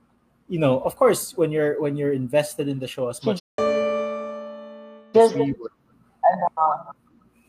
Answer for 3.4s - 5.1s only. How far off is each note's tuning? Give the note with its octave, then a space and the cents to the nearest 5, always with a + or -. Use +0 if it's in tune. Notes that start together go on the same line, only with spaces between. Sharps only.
A3 +0 C#4 +30 D5 +0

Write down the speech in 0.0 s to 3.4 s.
you know, of course, when you're when you're invested in the show as She much